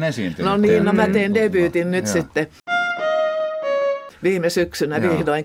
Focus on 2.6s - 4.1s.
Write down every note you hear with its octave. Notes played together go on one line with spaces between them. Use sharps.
F5
D#5
C#5